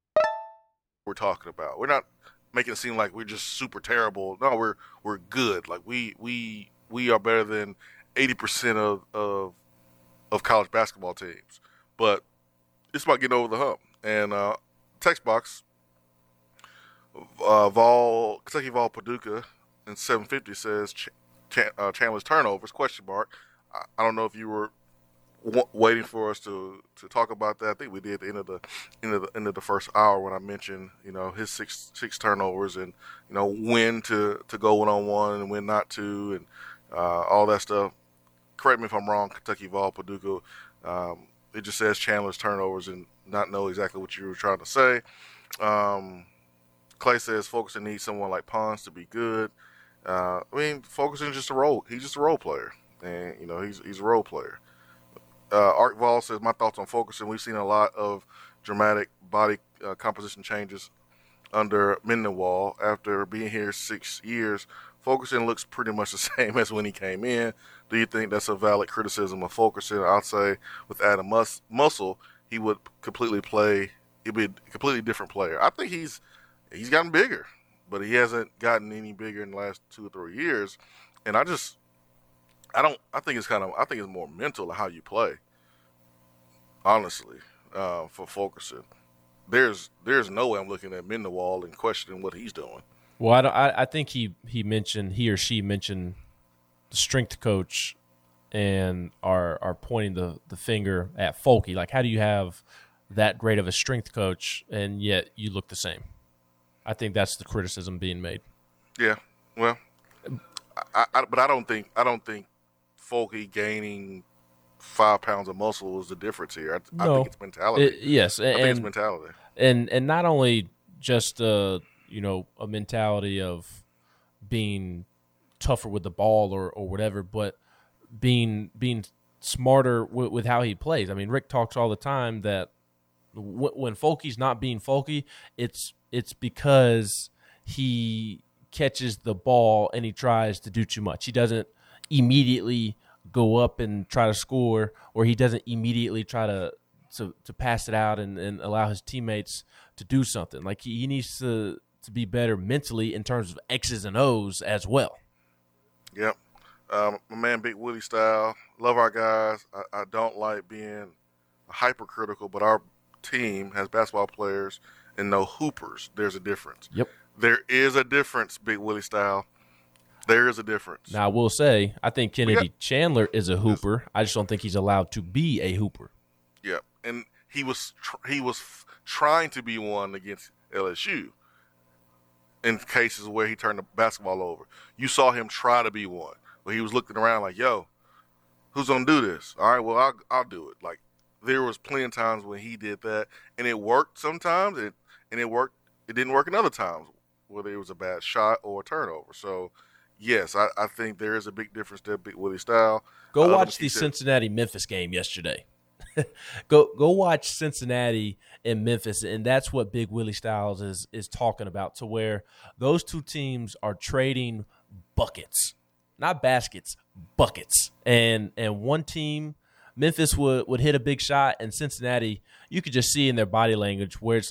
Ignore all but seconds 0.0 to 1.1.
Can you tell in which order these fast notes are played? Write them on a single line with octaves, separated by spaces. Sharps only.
D#5 E5 A5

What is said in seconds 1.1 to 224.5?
we're talking about. We're not making it seem like we're just super terrible. No, we're we're good. Like we we we are better than eighty percent of, of of college basketball teams. But it's about getting over the hump. And uh, text box uh, Vol Kentucky Vol Paducah in 750 says Ch- uh, Chandler's turnovers question mark. I, I don't know if you were w- waiting for us to, to talk about that. I think we did at the end of the end of the end of the first hour when I mentioned you know his six six turnovers and you know when to to go one on one and when not to and uh, all that stuff. Correct me if I'm wrong. Kentucky Vol Paducah. Um, it just says Chandler's turnovers and not know exactly what you were trying to say. Um, Clay says Fulkerson needs someone like Pons to be good. Uh, I mean, Fulkerson's just a role. He's just a role player, and you know he's he's a role player. Uh, Art Vol says my thoughts on Fulkerson. We've seen a lot of dramatic body uh, composition changes under Medenwald after being here six years. Fulkerson looks pretty much the same as when he came in. Do you think that's a valid criticism of Fulkerson? I'd say with Adam Mus- Muscle, he would completely play. He'd be a completely different player. I think he's he's gotten bigger, but he hasn't gotten any bigger in the last two or three years. And I just, I don't. I think it's kind of. I think it's more mental how you play. Honestly, uh, for Fulkerson, there's there's no way I'm looking at Medenwald and questioning what he's doing. Well, I, don't- I, I think he, he mentioned he or she mentioned the strength coach and are are pointing the, the finger at Folky. Like, how do you have that great of a strength coach and yet you look the same? I think that's the criticism being made. Yeah, well, I, I, but I don't think I don't think Folky gaining five pounds of muscle is the difference here. I, I think it's mentality. It- yes, I think it's and mentality. and and not only just uh you know a mentality of being tougher with the ball or or whatever, but being being smarter with, with how he plays. I mean, Rick talks all the time that w- when Folky's not being Folky, it's it's because he catches the ball and he tries to do too much. He doesn't immediately go up and try to score, or he doesn't immediately try to to, to pass it out and, and allow his teammates to do something. Like he, he needs to to be better mentally in terms of X's and O's as well. Yep. Um, my man, Big Willie style. Love our guys. I, I don't like being hypercritical, but our team has basketball players and no hoopers. There's a difference. Yep. There is a difference, Big Willie style. There is a difference. Now I will say I think Kennedy got- Chandler is a hooper. I just don't think he's allowed to be a hooper. Yep. And he was tr- he was f- trying to be one against LSU. In cases where he turned the basketball over, you saw him try to be one, but he was looking around like, "Yo, who's gonna do this? All right, well, I'll I'll do it." Like there was plenty of times when he did that, and it worked sometimes, it, and it worked. It didn't work in other times, whether it was a bad shot or a turnover. So, yes, I, I think there is a big difference there, Big Willie style. Go watch the Cincinnati Memphis game yesterday. go go watch Cincinnati and Memphis, and that's what Big Willie Styles is is talking about. To where those two teams are trading buckets, not baskets, buckets. And and one team, Memphis would would hit a big shot, and Cincinnati, you could just see in their body language where it's